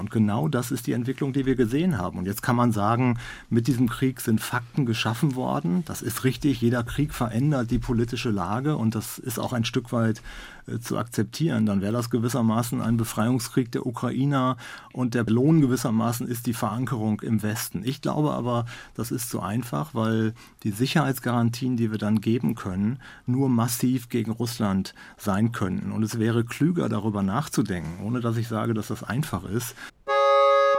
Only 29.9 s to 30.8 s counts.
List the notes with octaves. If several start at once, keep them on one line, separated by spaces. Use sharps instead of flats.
G#4 C#5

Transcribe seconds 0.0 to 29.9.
Und genau das ist die Entwicklung Entwicklung, die wir gesehen haben. Und jetzt kann man sagen, mit diesem Krieg sind Fakten geschaffen worden. Das ist richtig. Jeder Krieg verändert die politische Lage und das ist auch ein Stück weit äh, zu akzeptieren. Dann wäre das gewissermaßen ein Befreiungskrieg der Ukrainer und der Lohn gewissermaßen ist die Verankerung im Westen. Ich glaube aber, das ist zu einfach, weil die Sicherheitsgarantien, die wir dann geben können, nur massiv gegen Russland sein könnten. Und es wäre klüger, darüber nachzudenken, ohne dass ich sage, dass das einfach ist,